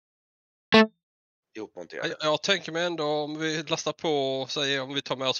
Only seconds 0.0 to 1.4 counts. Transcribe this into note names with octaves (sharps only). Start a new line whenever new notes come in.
A3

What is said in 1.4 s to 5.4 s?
Ihopmonterade? Jag, jag tänker mig ändå om vi lastar på, säg om vi tar med oss